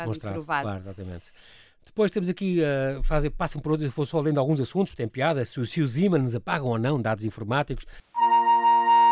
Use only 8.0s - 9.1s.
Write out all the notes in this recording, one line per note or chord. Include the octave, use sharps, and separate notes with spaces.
A#3 F4 A#5